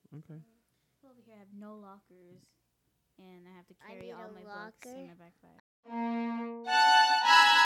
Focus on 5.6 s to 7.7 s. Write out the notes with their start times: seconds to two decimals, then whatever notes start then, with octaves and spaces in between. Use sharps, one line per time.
5.90 A#3
6.68 F#5 A5 F#6
7.24 G#5 A#5 B5 E6 F#6 G#6